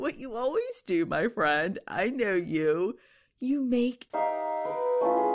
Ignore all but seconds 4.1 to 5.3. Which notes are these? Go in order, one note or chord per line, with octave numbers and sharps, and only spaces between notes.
D#4 G4 E5 F5
A#4 B4
A3 C#4 E4 F4
G#4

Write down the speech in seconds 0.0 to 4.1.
what you always do, my friend. I know you. You make